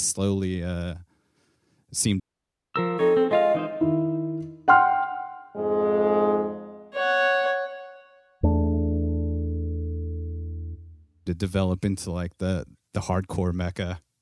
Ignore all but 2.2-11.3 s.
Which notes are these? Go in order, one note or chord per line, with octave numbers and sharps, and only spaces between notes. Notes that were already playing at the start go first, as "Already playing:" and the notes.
F3 A#4 E6
C4 D#4 A4 C#5
C4
G#3 F4 D#5 F5
E3 D#4 C5
D#3 E4
F#5 G5 C6 F6
F2 G#2 G#3
C#5 F#5
E2 A3 D4